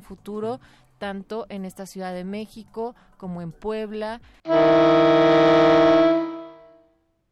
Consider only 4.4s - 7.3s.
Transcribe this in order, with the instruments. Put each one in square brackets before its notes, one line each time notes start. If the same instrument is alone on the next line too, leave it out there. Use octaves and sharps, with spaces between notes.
[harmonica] D#3 E4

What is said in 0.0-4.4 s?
futuro, tanto en esta Ciudad de México como en Puebla,